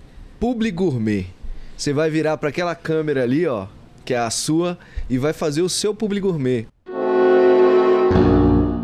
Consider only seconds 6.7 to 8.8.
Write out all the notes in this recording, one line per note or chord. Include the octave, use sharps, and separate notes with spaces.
D#3 A3 C4 F#4
A#1 F#2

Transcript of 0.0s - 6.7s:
Publi Gourmet. Você vai virar para aquela câmera ali, ó, que é a sua, e vai fazer o seu Publi Gourmet.